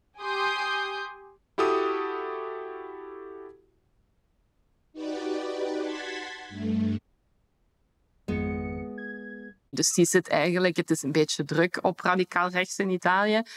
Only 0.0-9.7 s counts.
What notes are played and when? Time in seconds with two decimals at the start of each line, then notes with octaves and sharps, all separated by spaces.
0.20 G4 G#5 C6 D#6 G6
1.58 E4 F#4 G4 A4 D#6
4.93 D#4 F#4 G4 B4 D5
5.79 F#5 A5 C6 G#6 A6 B6
6.49 G2 A3
8.28 G#1 F2 G#3 B3 C#7
8.98 G#6